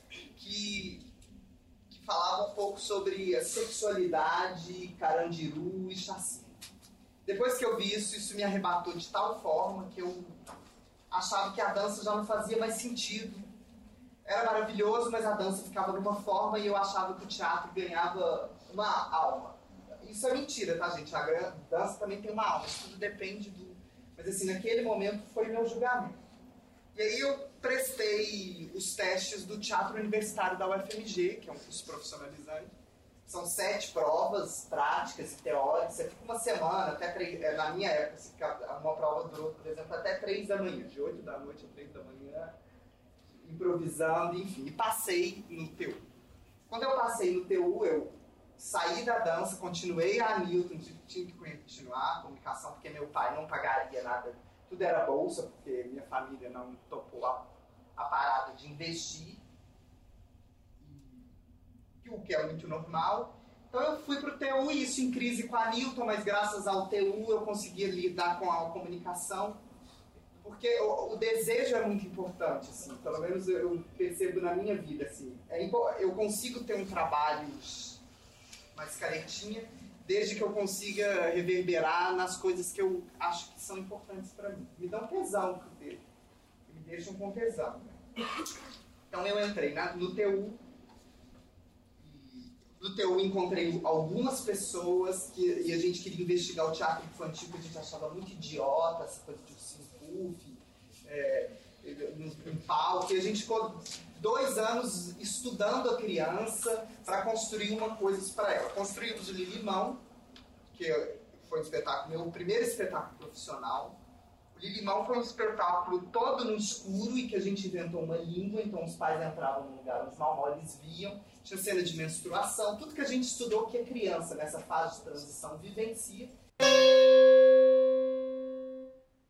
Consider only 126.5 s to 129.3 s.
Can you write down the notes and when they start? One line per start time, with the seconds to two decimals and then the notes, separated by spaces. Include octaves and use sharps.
126.60 C4 C#5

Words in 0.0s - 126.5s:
que, que falava um pouco sobre a sexualidade, Carandiru e chacina. depois que eu vi isso, isso me arrebatou de tal forma que eu achava que a dança já não fazia mais sentido. Era maravilhoso, mas a dança ficava de uma forma e eu achava que o teatro ganhava uma alma. Isso é mentira, tá, gente? A dança também tem uma alma, isso tudo depende do. Mas assim, naquele momento foi meu julgamento. E aí eu prestei os testes do Teatro Universitário da UFMG, que é um curso profissionalizante. São sete provas práticas e teóricas. Você fica uma semana, até três, é, na minha época, uma prova durou, por exemplo, até três da manhã, de oito da noite a três da manhã, improvisando, enfim. E passei no TU. Quando eu passei no TU, eu saí da dança, continuei a Newton, tinha que continuar a comunicação, porque meu pai não pagaria nada tudo era bolsa, porque minha família não topou a, a parada de investir, o que é muito normal. Então eu fui para o TU, isso em crise com a Newton, mas graças ao TU eu conseguia lidar com a comunicação, porque o, o desejo é muito importante, assim, pelo menos eu percebo na minha vida, assim, é, eu consigo ter um trabalho mais caretinha, desde que eu consiga reverberar nas coisas que eu acho que são importantes para mim. Me dá um tesão pro ter, me deixam com tesão. Né? Então eu entrei na, no TU, no TU encontrei algumas pessoas que, e a gente queria investigar o teatro infantil que a gente achava muito idiota, essa coisa de Puff, é, no palco, e a gente ficou dois anos estudando a criança para construir uma coisa para ela. Construímos o Lilimão, que foi um espetáculo, meu primeiro espetáculo profissional. Lilimão foi um espetáculo todo no escuro e que a gente inventou uma língua, então os pais entravam no lugar os malmolhes viam, tinha cena de menstruação, tudo que a gente estudou que a criança nessa fase de transição vivencia